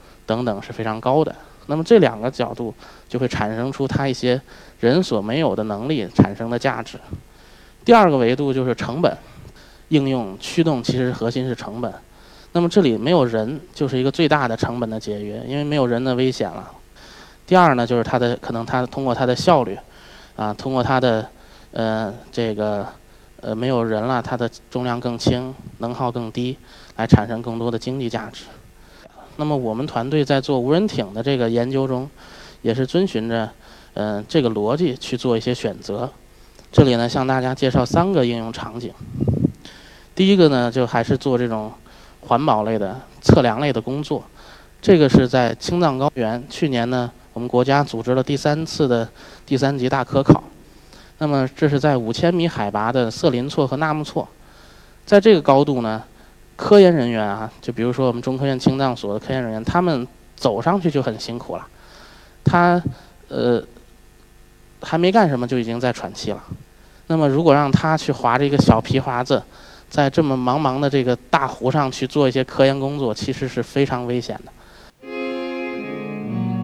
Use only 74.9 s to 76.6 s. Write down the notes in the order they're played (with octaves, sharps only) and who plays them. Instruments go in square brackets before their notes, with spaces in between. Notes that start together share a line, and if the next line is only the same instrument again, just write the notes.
[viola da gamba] C4 F4 G#4
D3 G#3
A#2 F#3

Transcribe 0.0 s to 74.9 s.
等等是非常高的。那么这两个角度就会产生出它一些人所没有的能力产生的价值。第二个维度就是成本，应用驱动其实核心是成本。那么这里没有人就是一个最大的成本的节约，因为没有人的危险了。第二呢，就是它的可能它通过它的效率，啊，通过它的。呃，这个呃没有人了，它的重量更轻，能耗更低，来产生更多的经济价值。那么我们团队在做无人艇的这个研究中，也是遵循着嗯这个逻辑去做一些选择。这里呢向大家介绍三个应用场景。第一个呢就还是做这种环保类的测量类的工作。这个是在青藏高原，去年呢我们国家组织了第三次的第三级大科考。那么这是在五千米海拔的色林错和纳木错，在这个高度呢，科研人员啊，就比如说我们中科院青藏所的科研人员，他们走上去就很辛苦了，他呃还没干什么就已经在喘气了。那么如果让他去划这个小皮划子，在这么茫茫的这个大湖上去做一些科研工作，其实是非常危险的，